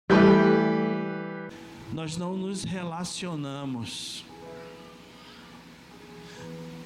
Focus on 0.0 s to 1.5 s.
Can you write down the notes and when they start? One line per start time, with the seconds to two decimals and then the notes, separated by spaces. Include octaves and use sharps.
0.10 E3 G3 A3 G4 B4 G5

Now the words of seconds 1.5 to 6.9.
Nós não nos relacionamos.